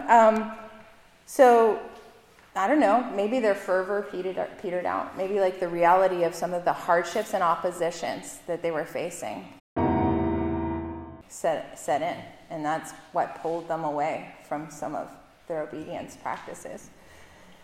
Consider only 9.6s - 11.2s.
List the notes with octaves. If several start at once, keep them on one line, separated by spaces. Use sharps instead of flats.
F#1 E2 G#2 C3 F#5 A#5